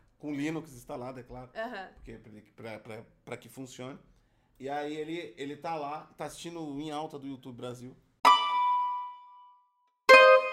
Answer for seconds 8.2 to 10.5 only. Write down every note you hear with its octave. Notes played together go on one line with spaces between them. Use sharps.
B5 D6
C5 D#5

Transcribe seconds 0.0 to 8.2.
com Linux instalado, é claro. aham. Porque ele- pra que funcione. E aí ele, ele tá lá, tá assistindo em alta do YouTube Brasil.